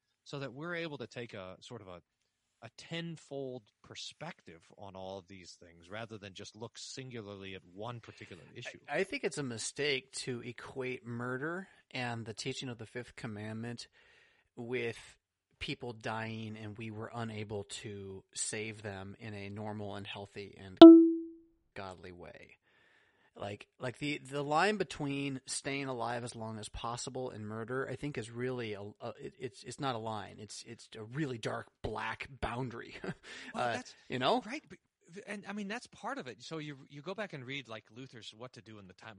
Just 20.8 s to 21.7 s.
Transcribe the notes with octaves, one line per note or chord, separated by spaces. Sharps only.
E4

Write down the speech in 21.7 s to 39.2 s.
godly way. Like like the the line between staying alive as long as possible and murder, I think is really a, a it, it's it's not a line. It's it's a really dark black boundary. Well, uh, you know, Right. And I mean, that's part of it. So you, you go back and read like Luther's What to Do in the Time